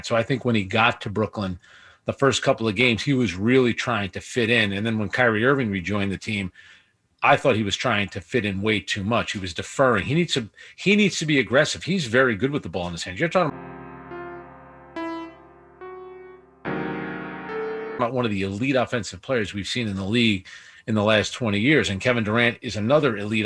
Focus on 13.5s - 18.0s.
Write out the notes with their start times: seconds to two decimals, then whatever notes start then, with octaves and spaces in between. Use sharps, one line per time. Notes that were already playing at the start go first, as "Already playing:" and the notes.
Already playing: C#2 C3 F3
14.11 F4
14.96 E4
15.81 F#4
16.65 D2 C3 D#3 F#3
17.49 A4